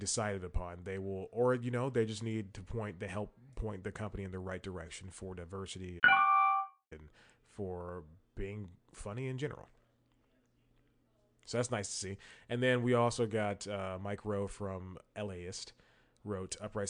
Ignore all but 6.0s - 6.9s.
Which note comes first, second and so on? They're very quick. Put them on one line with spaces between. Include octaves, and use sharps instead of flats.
F#6 G5 C#6 D6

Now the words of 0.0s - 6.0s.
decided upon, they will, or you know, they just need to point to help point the company in the right direction for diversity